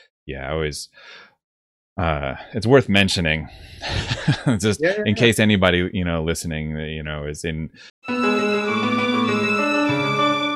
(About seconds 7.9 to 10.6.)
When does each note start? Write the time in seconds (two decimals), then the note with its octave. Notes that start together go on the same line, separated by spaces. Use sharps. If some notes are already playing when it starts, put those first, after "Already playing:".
8.08 B3 E6
8.23 G#3
8.39 G#3
8.54 G#3
8.68 A2 D6
8.83 B3
8.98 B3
9.13 A2
9.28 G#3 E6
9.43 G#3
9.58 D4
9.74 D4
9.88 C#3 D6
10.04 G#3
10.19 D4
10.33 D4